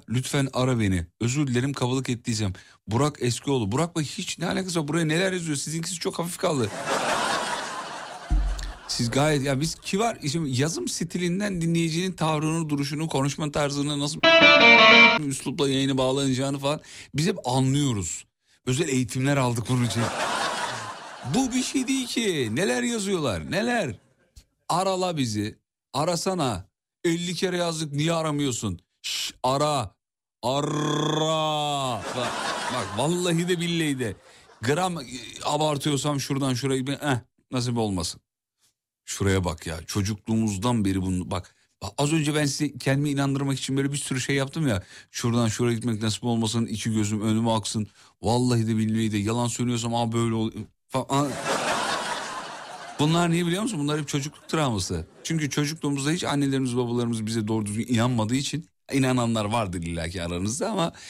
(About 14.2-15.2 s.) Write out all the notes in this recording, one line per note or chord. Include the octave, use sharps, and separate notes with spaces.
E4
D4
A#3
A3
A#3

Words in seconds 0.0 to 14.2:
Lütfen ara beni. Özür dilerim kabalık ettiysem. Burak Eskioğlu. Burak'la hiç ne alakası var? Buraya neler yazıyor? Sizinkisi çok hafif kaldı. Siz gayet ya biz ki var şimdi yazım stilinden dinleyicinin tavrını, duruşunu, konuşma tarzını nasıl